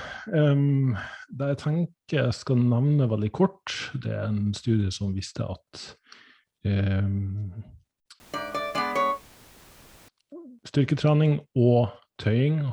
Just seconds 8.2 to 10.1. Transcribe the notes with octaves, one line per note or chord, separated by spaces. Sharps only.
G#2 D5
D5
G#3 B3 D5
C#5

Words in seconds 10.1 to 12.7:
styrketrening og tøying